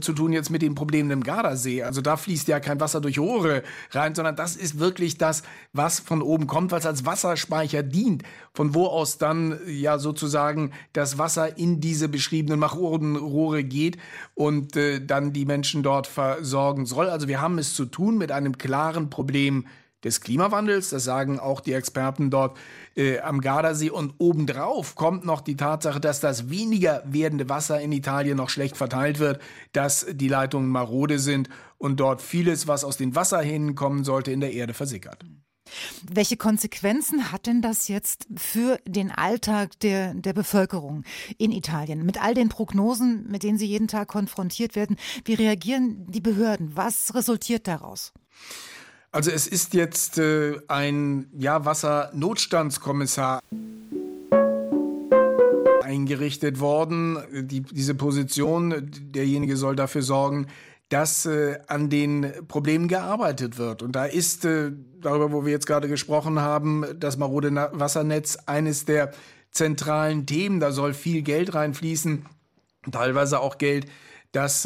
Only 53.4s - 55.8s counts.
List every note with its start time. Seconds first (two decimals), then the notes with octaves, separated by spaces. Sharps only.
53.52 A3
53.92 D4 F#4
54.32 A3 C#5
54.72 D4 F#4
55.12 A3 C5
55.39 B4
55.52 D4 F#4
55.66 C5